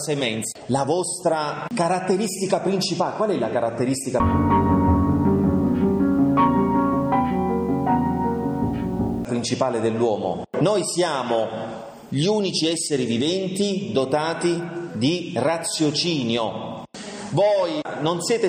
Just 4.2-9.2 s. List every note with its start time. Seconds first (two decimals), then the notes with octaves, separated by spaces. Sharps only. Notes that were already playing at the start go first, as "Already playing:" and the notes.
Already playing: F#1 A#5 C#6
4.32 D3
4.50 G3 A#5 C#6
4.69 F#2
4.88 F#1
5.07 D3
5.25 G3
5.43 F#2
5.62 E2
5.81 G3
6.00 C#4
6.18 C#3
6.37 E2 A#5 C#6
6.56 G3
6.74 C#4
6.93 C#3
7.12 E2 G5 B5
7.31 F#3
7.49 A#3
7.68 C#3
7.86 E2 F#5 A#5
8.06 F#3
8.24 A#3
8.43 C#3
8.61 A#1
8.81 F#3
8.99 A#1